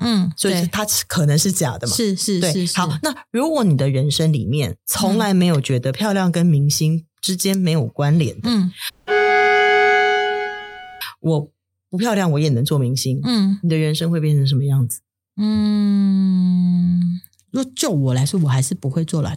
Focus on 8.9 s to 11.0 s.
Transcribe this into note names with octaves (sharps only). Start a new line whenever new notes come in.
G#4 F#5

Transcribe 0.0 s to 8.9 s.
嗯，所以它可能是假的嘛？是是是。好，那如果你的人生里面从来没有觉得漂亮跟明星之间没有关联的，嗯，